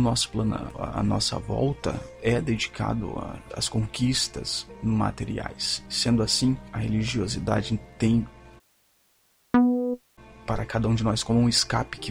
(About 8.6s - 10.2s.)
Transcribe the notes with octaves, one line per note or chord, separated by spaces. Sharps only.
B3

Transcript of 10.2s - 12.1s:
para cada um de nós como um escape que